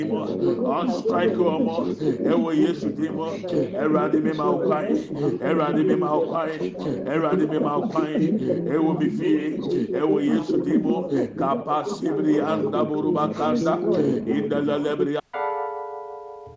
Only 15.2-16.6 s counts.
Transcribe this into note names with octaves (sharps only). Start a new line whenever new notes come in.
G#4 A4 D5 F5 F#5 B5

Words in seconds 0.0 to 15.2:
mu ɔnstrike ɔmɔ ɛwɔ yesu di mu ɛwurade mi ma ɔkwan ɛwurade mi ma ɔkwan ɛwurade mi ma ɔkwan ɛwɔ mi fie ɛwɔ yesu di mu kapa sibiri anda buruba kanda indalɛlɛbiri